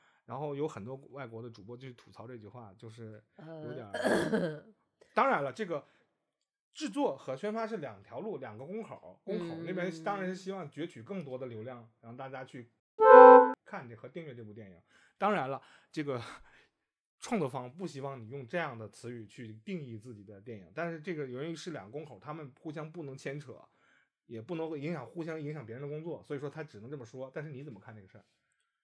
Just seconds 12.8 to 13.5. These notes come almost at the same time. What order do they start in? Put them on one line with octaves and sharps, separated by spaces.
A4 C5 B4 C4